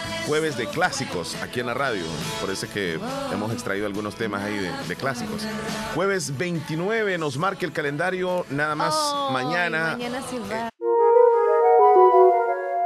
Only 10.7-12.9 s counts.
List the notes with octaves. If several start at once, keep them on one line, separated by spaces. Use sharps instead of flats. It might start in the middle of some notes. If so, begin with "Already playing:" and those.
F4 A#4
G#4
B4
G#4
D#5
F#5
G#4 B5
F#4 B4
F#4 F5
A#4
C#5
F5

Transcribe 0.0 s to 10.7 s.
jueves de clásicos, aquí en la radio. Por eso es que hemos extraído algunos temas ahí de, de clásicos. Jueves 29 nos marca el calendario. Nada más mañana, mañana sí va.